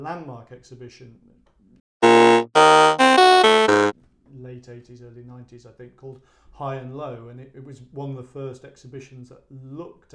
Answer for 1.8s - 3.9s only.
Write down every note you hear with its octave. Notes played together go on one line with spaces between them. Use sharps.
A#2
D#3
C4
F#4
A3
G#2